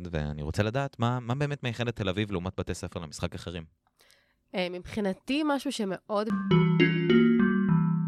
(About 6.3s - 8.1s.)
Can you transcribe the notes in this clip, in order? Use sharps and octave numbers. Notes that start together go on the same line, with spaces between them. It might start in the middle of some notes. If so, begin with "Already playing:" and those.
Already playing: G3
E3 F#4
C#4 F4
A#3 F#4
G3
E3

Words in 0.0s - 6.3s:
ואני רוצה לדעת מה, מה באמת מייחד את תל אביב לעומת בתי ספר למשחק אחרים. Uh, מבחינתי, משהו שמאוד